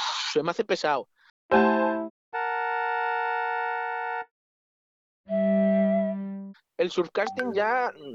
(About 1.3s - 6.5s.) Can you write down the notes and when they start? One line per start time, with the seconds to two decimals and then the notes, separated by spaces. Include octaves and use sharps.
1.51 A3 E4 G4 C5 G#5 A5
2.34 A#4 F#5 A5
5.29 G3 E5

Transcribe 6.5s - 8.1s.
El surfcasting ya